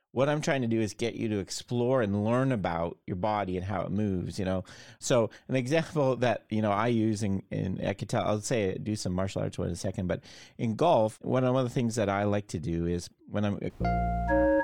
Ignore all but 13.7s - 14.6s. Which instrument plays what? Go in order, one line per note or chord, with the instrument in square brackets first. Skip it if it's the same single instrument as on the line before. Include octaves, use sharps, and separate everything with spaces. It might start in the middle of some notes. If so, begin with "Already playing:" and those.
[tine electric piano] A#1 F5
[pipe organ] D#4 C#5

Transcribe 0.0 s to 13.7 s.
what I'm trying to do is get you to explore and learn about your body and how it moves, you know. So an example that, you know, I use in, I could tell I'll say do some martial arts in a second, but in golf, one of the things that I like to do is when I'm, a